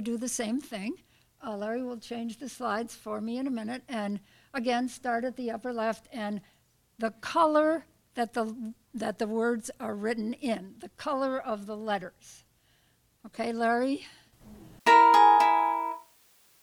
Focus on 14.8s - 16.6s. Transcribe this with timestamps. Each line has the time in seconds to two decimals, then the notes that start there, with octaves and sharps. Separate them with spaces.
14.86 E4 A#4 A#5
15.14 G#4
15.40 E4